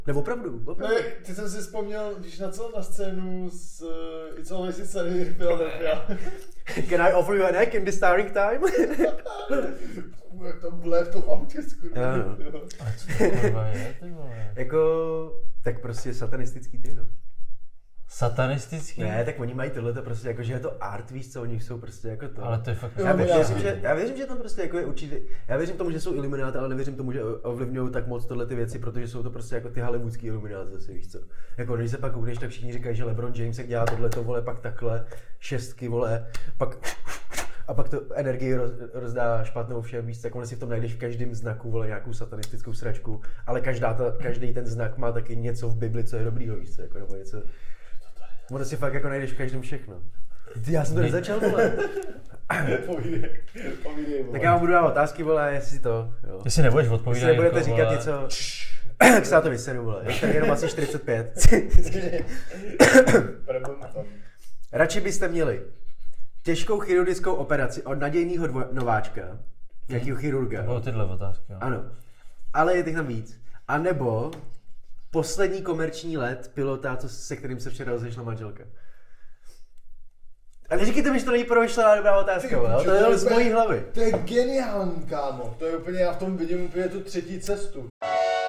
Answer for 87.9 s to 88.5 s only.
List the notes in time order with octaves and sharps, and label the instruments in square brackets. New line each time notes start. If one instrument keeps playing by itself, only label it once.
[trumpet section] F#4 A#4 C#5 F#5 [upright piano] E5